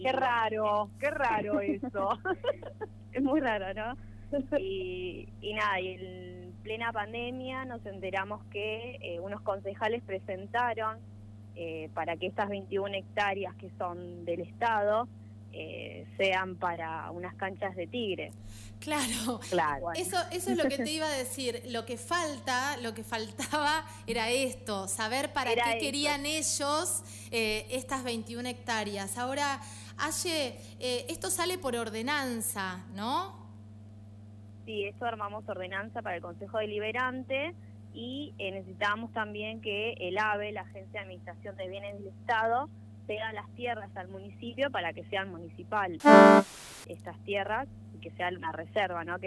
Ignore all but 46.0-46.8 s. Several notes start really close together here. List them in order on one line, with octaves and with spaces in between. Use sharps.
D4 A3 G3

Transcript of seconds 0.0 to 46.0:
Qué raro, qué raro eso. es muy raro, ¿no? Y, y nada, y en plena pandemia nos enteramos que eh, unos concejales presentaron eh, para que estas 21 hectáreas que son del Estado eh, sean para unas canchas de tigre. Claro. Claro. Eso, eso es lo que te iba a decir. Lo que falta, lo que faltaba era esto, saber para Era qué querían ellos eh, estas 21 hectáreas. Ahora, Aye, eh, esto sale por ordenanza, ¿no? Sí, esto armamos ordenanza para el Consejo Deliberante y eh, necesitábamos también que el AVE, la Agencia de Administración de Bienes del Estado, ceda las tierras al municipio para que sean municipal